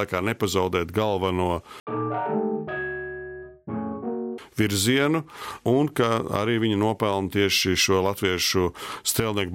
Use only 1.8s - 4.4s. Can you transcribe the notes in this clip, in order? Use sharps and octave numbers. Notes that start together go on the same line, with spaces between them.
A#2 D#4 G#4 A4 D6
D5 F5 F#5 A#5
D#3 G#3 A3 G4 A4
C#2 F#4 D#5 G#6
F2 A2 C#4 G#4 C#6
A#3 F#4